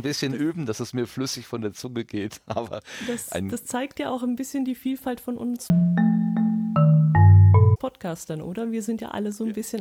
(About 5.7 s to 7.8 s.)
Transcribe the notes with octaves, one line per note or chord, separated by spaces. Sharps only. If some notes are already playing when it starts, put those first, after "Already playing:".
Already playing: F3
A3
A3
D#3
G2
A#2